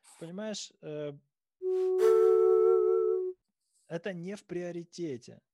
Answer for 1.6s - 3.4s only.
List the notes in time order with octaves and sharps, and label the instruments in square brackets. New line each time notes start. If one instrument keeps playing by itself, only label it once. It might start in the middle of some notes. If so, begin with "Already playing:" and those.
[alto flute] F#4
[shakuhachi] A4